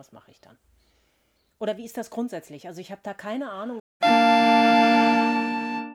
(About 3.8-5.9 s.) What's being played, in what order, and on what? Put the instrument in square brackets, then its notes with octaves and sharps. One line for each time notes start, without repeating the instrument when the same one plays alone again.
[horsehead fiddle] A#3 D4 [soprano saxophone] F5 [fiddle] A5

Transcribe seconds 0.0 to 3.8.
Was mache ich dann? Oder wie ist das grundsätzlich? Also ich habe da keine Ahnung.